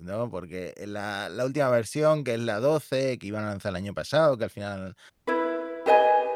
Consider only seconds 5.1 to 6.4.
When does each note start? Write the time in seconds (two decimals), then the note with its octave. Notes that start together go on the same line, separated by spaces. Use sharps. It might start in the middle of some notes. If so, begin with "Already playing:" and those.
5.27 E4 B4
5.86 G4 B4 D#5 G#5